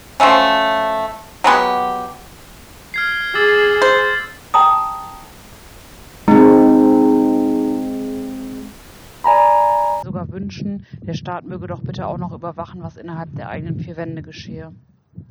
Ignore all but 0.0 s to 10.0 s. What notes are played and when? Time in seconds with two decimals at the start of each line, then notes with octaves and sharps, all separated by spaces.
0.20 F3 F#3 A3 C#4
1.44 F#3 G#3 B3 G4
2.94 F6 G#6 C7
3.35 G#4 D6 E6 A6
3.82 C5
4.54 G5 A5 A#5 D#6
6.28 G#3 C4 D#4
9.24 D5 G#5 A#5 B5